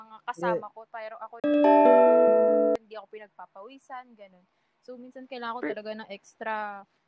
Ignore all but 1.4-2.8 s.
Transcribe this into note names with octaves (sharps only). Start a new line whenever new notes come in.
D4 D5
D5
G4 E5 A5
B3 B4 E5
E4 A4
A3
D4 A4